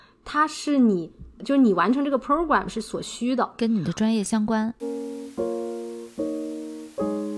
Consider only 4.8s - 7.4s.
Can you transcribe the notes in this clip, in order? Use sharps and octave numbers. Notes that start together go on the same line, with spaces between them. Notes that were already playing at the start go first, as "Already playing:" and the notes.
Already playing: A#3 C#4 A#4
A#3 F4 C#5
A#3 D#4 C#5
G#3 D#4 G#4 C#5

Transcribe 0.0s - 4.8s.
它是你 就是你完成这个 program 是所需的，跟你的专业相关。